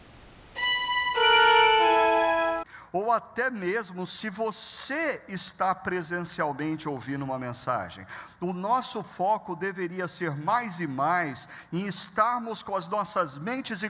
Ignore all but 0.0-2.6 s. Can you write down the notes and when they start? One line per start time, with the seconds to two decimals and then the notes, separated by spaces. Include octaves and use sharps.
0.57 B5
1.17 A4 A#4 F#6 D7
1.81 E4 G#5